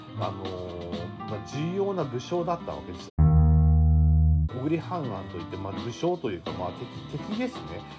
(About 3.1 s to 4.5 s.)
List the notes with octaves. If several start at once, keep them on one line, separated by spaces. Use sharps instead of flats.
D#2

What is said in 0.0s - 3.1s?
あのー、まあ、重要な武将だったわけです。